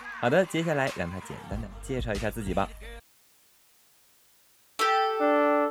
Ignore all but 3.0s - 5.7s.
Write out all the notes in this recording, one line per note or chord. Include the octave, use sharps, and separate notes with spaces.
G4 A4
D4